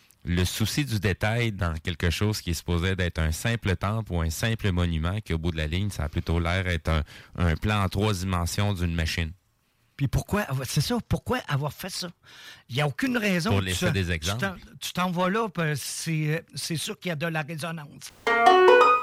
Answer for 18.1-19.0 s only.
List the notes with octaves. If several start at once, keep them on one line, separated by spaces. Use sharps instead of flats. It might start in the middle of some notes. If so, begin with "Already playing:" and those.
A#3
F#4
B4
D#6